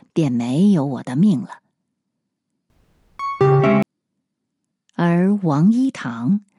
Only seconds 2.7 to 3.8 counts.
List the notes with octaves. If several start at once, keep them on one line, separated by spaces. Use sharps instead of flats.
C#6
C#3 G4
G#3 C4 C#4 E5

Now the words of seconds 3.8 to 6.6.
而王一堂